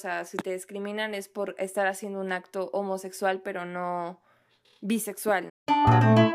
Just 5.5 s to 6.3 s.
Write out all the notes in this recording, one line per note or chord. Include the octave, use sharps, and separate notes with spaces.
D4
G2 A#2 F#3
A3 C4
E4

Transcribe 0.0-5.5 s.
sea, si te discriminan es por estar haciendo un acto homosexual, pero no bisexual,